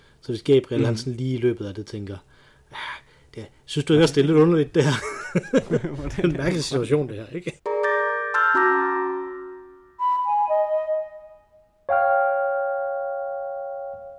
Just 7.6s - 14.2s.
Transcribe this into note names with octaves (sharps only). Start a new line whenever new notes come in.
G#4 A#4 D5 A#5
D6 G6 A6 A#6
A5 C6 E6 F6 G6 A6
C#4 F#4 A#5 D6 A#6
B5
G#5
D#5
C#5 F5 G5 F6